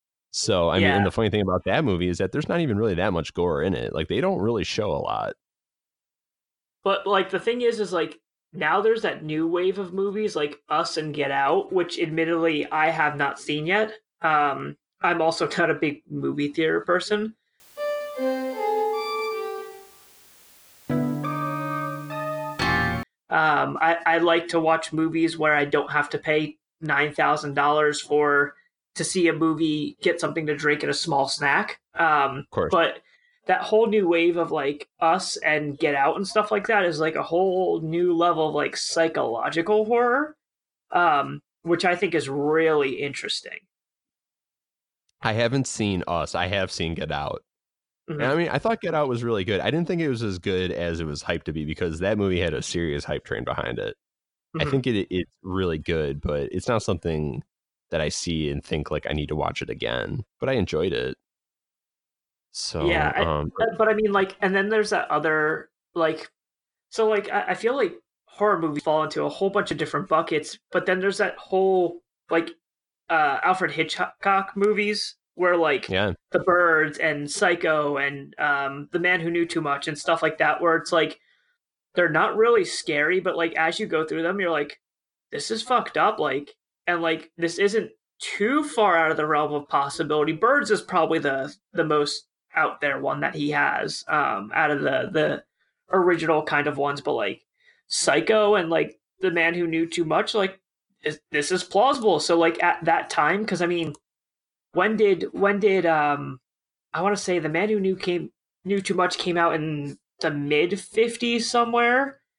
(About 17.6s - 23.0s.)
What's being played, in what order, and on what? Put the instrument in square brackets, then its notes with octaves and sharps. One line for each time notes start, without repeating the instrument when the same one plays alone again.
[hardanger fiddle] D5
C4 C5
G#4 A4
A4 D6
G4
[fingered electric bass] D3 [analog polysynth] B3 E4
[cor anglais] D#4 [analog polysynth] C#5 D6
[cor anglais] D#5 [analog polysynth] A5 D#6
[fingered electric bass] E1 A#2 [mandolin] C#4 F4 [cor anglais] G4 [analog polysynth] E6 C#7